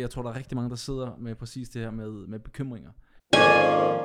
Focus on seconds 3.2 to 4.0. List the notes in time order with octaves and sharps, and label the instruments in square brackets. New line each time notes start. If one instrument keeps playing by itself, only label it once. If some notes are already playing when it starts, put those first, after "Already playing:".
[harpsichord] F2 G#2 C#4 [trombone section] D#3 F3 A#3 [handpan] D5 [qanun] G#5